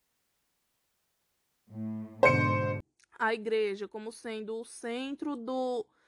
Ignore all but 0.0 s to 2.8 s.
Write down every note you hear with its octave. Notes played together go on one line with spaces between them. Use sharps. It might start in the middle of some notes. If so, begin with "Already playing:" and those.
A2
G#2 B2 D3 C5 C#7